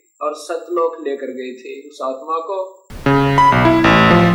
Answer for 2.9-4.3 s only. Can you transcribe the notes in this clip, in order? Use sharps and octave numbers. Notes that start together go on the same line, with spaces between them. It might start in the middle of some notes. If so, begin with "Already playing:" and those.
C#3
B5
B1
E4
A1
F3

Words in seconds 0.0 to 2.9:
और सतलोक लेकर गए थे। उस आत्मा को